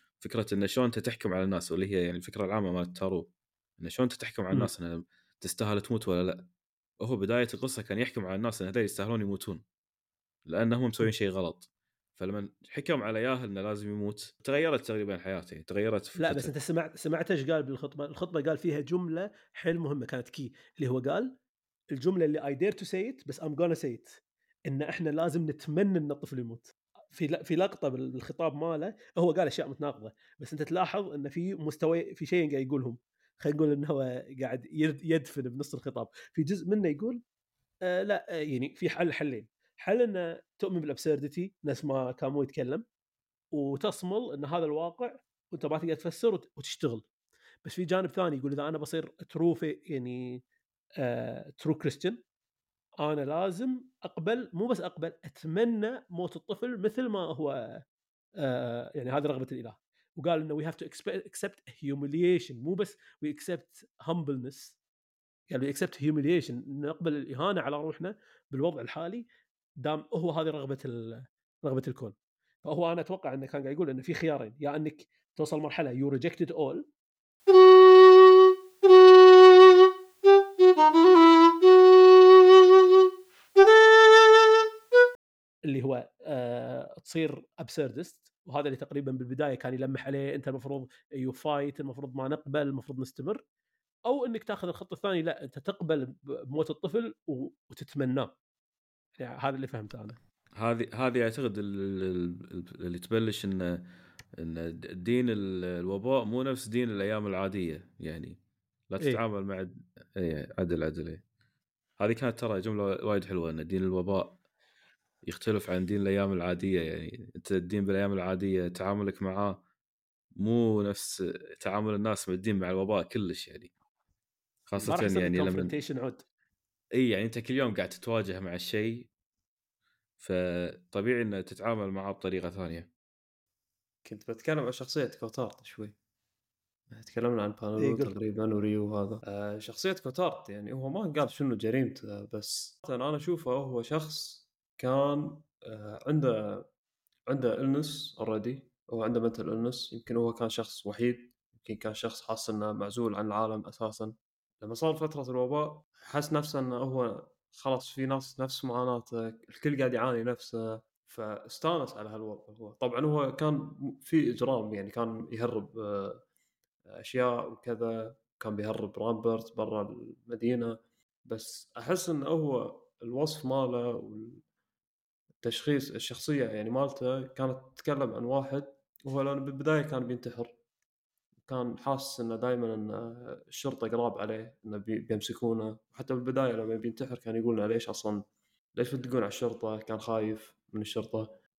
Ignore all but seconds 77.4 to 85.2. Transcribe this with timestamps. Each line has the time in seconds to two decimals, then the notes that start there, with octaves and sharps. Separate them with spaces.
77.47 G4
77.52 F#4
78.83 G4
78.88 F#4
80.24 G4
80.59 F#4
80.76 D#4
80.93 E4
81.04 F#4
81.15 E4
81.61 F#4
83.56 G4
83.66 A4
84.92 B4